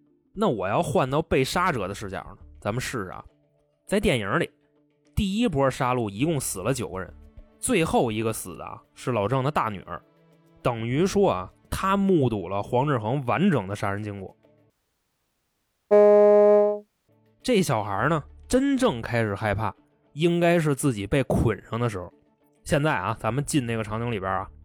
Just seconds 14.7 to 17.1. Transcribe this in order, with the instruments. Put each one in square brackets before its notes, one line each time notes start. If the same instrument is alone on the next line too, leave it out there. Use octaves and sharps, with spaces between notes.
[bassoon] G#3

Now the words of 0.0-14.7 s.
那我要换到被杀者的视角呢？咱们试试啊。在电影里，第一波杀戮一共死了九个人，最后一个死的啊是老郑的大女儿，等于说啊，他目睹了黄志恒完整的杀人经过。